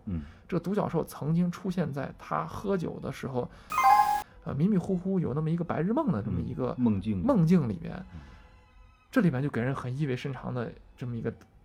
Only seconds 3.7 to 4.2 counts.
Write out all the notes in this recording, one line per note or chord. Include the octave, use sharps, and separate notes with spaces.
D#6
C6
G5
G#5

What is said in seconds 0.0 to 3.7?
嗯这个独角兽曾经出现在他喝酒的时候，